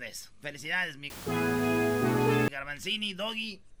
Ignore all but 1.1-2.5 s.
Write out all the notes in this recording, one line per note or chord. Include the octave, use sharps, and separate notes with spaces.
A2 E3 B3 E4 G#4
G#4
G#4
B2 A3 D4 F#4
G#4
A4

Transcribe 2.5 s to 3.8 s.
garbanzini, doggy.